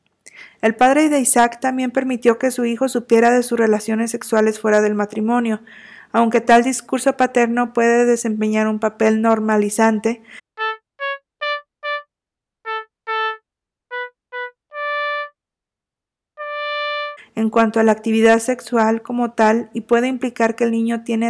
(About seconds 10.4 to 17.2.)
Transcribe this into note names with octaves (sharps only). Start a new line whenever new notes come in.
A4
C#5
D5
D5
A4
A4
B4
B4
D5
D5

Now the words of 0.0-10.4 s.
El padre de Isaac también permitió que su hijo supiera de sus relaciones sexuales fuera del matrimonio, aunque tal discurso paterno puede desempeñar un papel normalizante